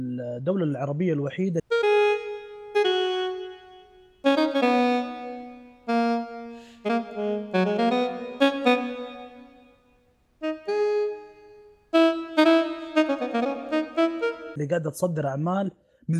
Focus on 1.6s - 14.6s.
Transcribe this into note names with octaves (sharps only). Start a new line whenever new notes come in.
A#4
G#4
G#4
F#4
C#4
D#4
C#4
B3
A#3
G#3
A#3
G#3
F#3
G#3
A#3
B3
C#4
B3
D#4
G#4
E4
D#4
E4
D#4
C#4
B3
A#3
B3
C#4
D#4
E4
A#4